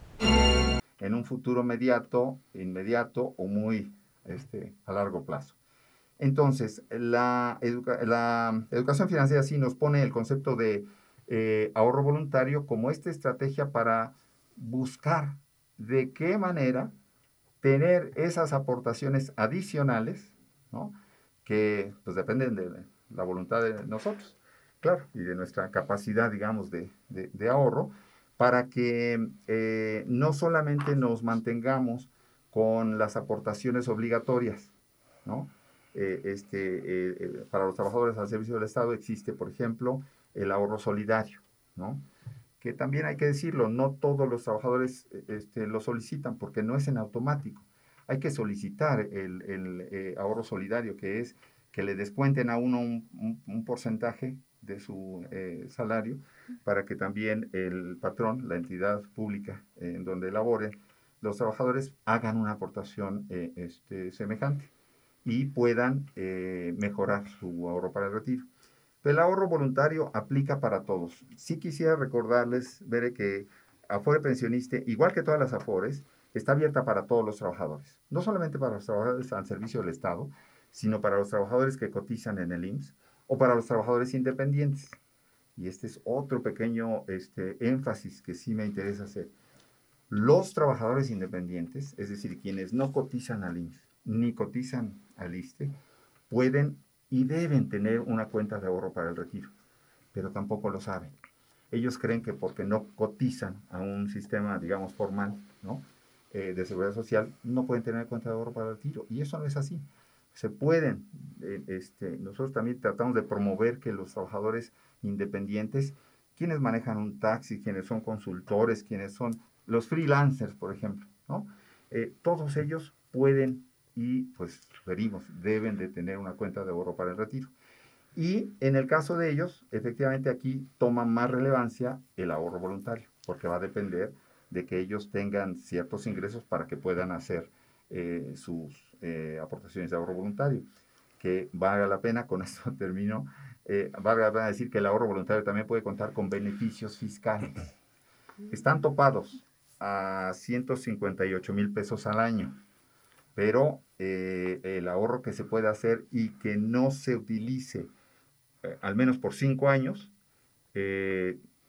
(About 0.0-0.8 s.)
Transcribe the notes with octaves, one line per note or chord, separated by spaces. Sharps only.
C2 B2 A3 F6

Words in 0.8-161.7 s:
en un futuro inmediato, inmediato o muy este, a largo plazo. Entonces, la, educación financiera sí nos pone el concepto de eh, ahorro voluntario como esta estrategia para buscar de qué manera tener esas aportaciones adicionales, que pues dependen de la voluntad de nosotros, claro, y de nuestra capacidad, digamos, de, ahorro, para que eh, no solamente nos mantengamos con las aportaciones obligatorias, ¿no? Eh, este, para los trabajadores al servicio del Estado existe, por ejemplo, el ahorro solidario, ¿no? Que también hay que decirlo, no todos los trabajadores este, lo solicitan porque no es en automático. Hay que solicitar el, ahorro solidario, que es que le descuenten a uno un, porcentaje de su eh, salario para que también el patrón, la entidad pública en donde laboren, los trabajadores hagan una aportación eh, este, semejante y puedan eh, mejorar su ahorro para el retiro. El ahorro voluntario aplica para todos. Sí quisiera recordarles, ver que Afore Pensionista, igual que todas las Afores, está abierta para todos los trabajadores. No solamente para los trabajadores al servicio del Estado, sino para los trabajadores que cotizan en el IMSS o para los trabajadores independientes. Y este es otro pequeño este, énfasis que sí me interesa hacer. Los trabajadores independientes, es decir, quienes no cotizan al IMSS ni cotizan al ISTE, pueden y deben tener una cuenta de ahorro para el retiro, pero tampoco lo saben. Ellos creen que porque no cotizan a un sistema, digamos, formal, ¿no? Eh, de seguridad social, no pueden tener cuenta de ahorro para el retiro. Y eso no es así. Se pueden, eh, este, nosotros también tratamos de promover que los trabajadores independientes, quienes manejan un taxi, quienes son consultores, quienes son los freelancers, por ejemplo, ¿no? Eh, todos ellos pueden y pues referimos, deben de tener una cuenta de ahorro para el retiro. Y en el caso de ellos, efectivamente aquí toma más relevancia el ahorro voluntario, porque va a depender de que ellos tengan ciertos ingresos para que puedan hacer eh, sus eh, aportaciones de ahorro voluntario. Que valga la pena, con esto termino, eh, valga la pena decir que el ahorro voluntario también puede contar con beneficios fiscales. Están topados a 158 mil pesos al año pero eh, el ahorro que se puede hacer y que no se utilice eh, al menos por cinco años eh,